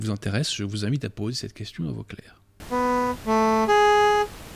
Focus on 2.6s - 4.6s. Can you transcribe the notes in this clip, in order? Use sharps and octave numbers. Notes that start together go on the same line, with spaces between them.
B3
A3
G#4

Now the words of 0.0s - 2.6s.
vous intéresse, je vous invite à poser cette question à vos clercs